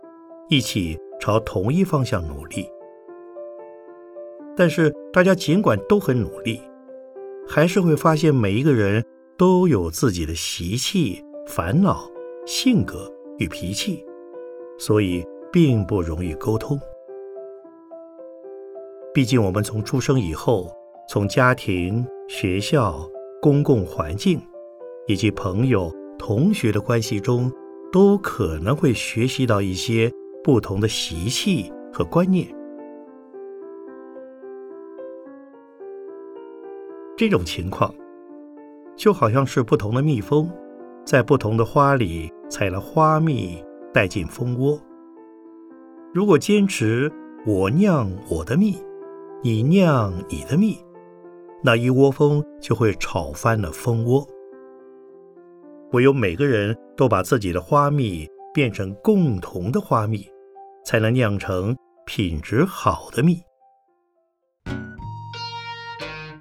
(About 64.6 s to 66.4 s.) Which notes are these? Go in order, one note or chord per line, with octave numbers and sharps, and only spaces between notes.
F#2 B2 A3 A#3 C#4 F#6
A2 D#3 A#5
A#4
G#1 D#3 B4 D5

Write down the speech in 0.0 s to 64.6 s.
一起。朝同一方向努力，但是大家尽管都很努力，还是会发现每一个人都有自己的习气、烦恼、性格与脾气，所以并不容易沟通。毕竟我们从出生以后，从家庭、学校、公共环境以及朋友、同学的关系中，都可能会学习到一些。不同的习气和观念，这种情况就好像是不同的蜜蜂在不同的花里采了花蜜带进蜂窝。如果坚持我酿我的蜜，你酿你的蜜，那一窝蜂就会吵翻了蜂窝。唯有每个人都把自己的花蜜变成共同的花蜜。才能酿成品质好的蜜。